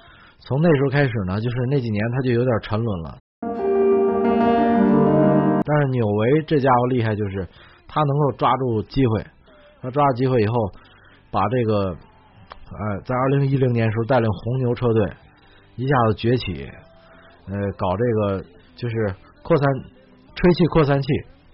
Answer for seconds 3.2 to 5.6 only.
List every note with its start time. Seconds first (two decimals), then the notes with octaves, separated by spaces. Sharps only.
3.42 A#3
3.59 G4
3.75 G4
3.92 A#3
4.08 A#3
4.24 A#3
4.40 A#3
4.58 D4
4.74 G3
4.90 D3
5.06 D#4
5.23 A#3
5.39 D#4